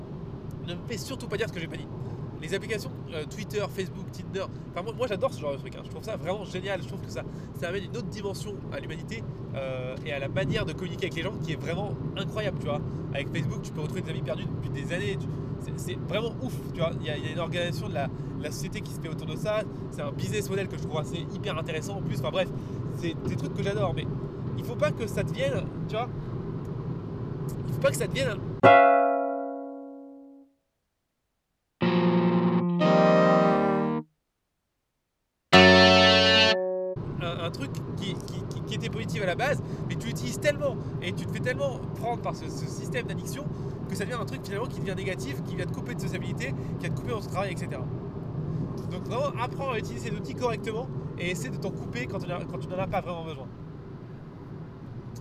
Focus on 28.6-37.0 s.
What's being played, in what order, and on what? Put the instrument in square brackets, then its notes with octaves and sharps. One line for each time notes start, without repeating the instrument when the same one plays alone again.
[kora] C#4 B4 E5 F5
[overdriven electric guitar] A#2 F#3 [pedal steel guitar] F3
[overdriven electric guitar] D#3 A#3 [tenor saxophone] G3 [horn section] C4 D#5
[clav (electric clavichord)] F#2 E5 [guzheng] F#3 [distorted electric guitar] A3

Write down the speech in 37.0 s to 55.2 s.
un, truc qui, était positif à la base, mais tu l'utilises tellement et tu te fais tellement prendre par ce, ce système d'addiction que ça devient un truc finalement qui devient négatif, qui vient te couper de sociabilité, qui va te couper dans ton travail, etc. Donc vraiment apprends à utiliser ces outils correctement et essaie de t'en couper quand, tu n'en as- pas vraiment besoin.